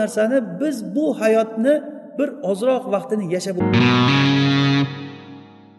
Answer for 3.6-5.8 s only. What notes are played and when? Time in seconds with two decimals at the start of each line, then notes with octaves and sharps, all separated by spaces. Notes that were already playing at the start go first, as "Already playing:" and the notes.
Already playing: G#2 F#3 A#3
3.74 A#2
3.80 B2
4.08 C#3